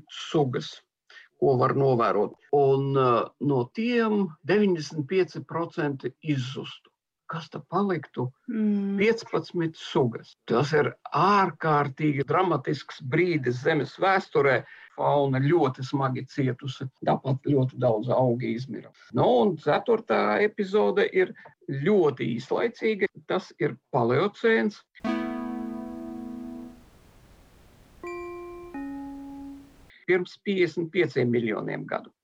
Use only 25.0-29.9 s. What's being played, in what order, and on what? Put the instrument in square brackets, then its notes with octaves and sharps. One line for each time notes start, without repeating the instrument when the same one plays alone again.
[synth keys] A3 B3 E4
[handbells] F4 D7
C#4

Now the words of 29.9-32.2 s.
pirms 55 miljoniem gadu.